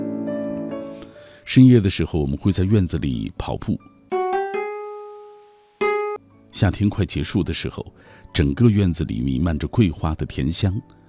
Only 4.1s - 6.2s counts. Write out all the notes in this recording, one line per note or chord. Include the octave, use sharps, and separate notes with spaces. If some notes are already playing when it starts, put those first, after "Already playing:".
F#4
G4
G#4
G#4